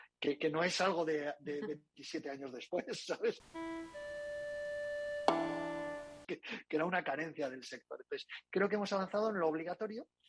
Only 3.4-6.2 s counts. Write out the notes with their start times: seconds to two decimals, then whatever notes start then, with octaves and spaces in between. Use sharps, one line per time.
3.55 E4
3.95 D5
5.28 E3 D4